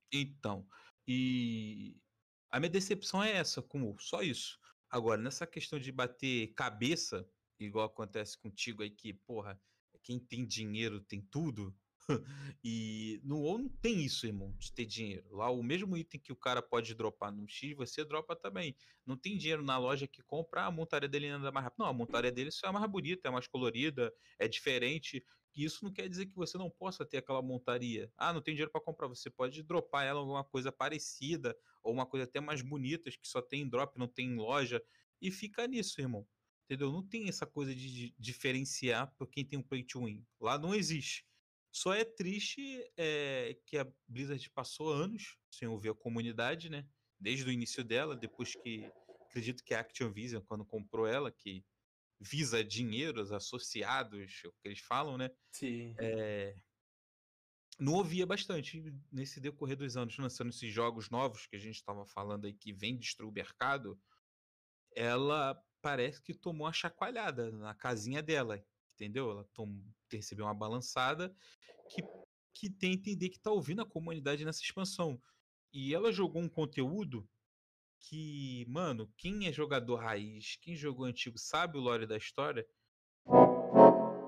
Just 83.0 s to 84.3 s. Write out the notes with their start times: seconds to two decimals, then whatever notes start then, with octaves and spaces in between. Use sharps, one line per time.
83.28 F2 C3 D#3 F#3 B3
83.72 C#3 F#3 A3 C4 D#4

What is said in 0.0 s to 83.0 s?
Então, e a minha decepção é essa, como só isso. Agora, nessa questão de bater cabeça, igual acontece contigo aí, que, porra, quem tem dinheiro tem tudo. e no WoW não tem isso, irmão, de ter dinheiro. Lá o mesmo item que o cara pode dropar no X, você dropa também. Não tem dinheiro na loja que compra, a montaria dele anda mais rápido. Não, a montaria dele só é mais bonita, é mais colorida, é diferente. Isso não quer dizer que você não possa ter aquela montaria. Ah, não tem dinheiro para comprar, você pode dropar ela alguma coisa parecida ou uma coisa até mais bonita, que só tem drop, não tem em loja e fica nisso, irmão. Entendeu? Não tem essa coisa de diferenciar para quem tem um play to win. Lá não existe. Só é triste é, que a Blizzard passou anos sem ouvir a comunidade, né? Desde o início dela, depois que acredito que a Activision, quando comprou ela, que visa dinheiros associados, é o que eles falam, né? Sim. É, não ouvia bastante nesse decorrer dos anos, lançando esses jogos novos que a gente estava falando aí que vem destruir o mercado. Ela parece que tomou uma chacoalhada na casinha dela, entendeu? Ela tom, recebeu uma balançada que, que tem entender que está ouvindo a comunidade nessa expansão. E ela jogou um conteúdo que, mano, quem é jogador raiz, quem jogou antigo, sabe o lore da história,